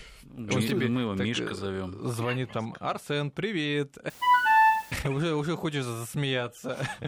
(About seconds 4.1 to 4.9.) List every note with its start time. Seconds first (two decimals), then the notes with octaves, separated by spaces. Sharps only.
4.22 B5
4.34 F#6
4.45 A5